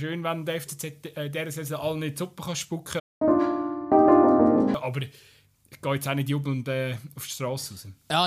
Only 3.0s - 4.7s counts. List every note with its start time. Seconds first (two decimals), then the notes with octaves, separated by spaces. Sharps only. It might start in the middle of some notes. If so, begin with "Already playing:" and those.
3.21 D#4
3.28 D4 F4
3.92 D#4 G4
4.08 D4 F4
4.23 C4 D#4
4.39 A#3 D4
4.56 G#3 C4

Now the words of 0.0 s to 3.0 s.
schön, wenn der FCZ äh, dieser Saison alle nicht Suppe kann spucken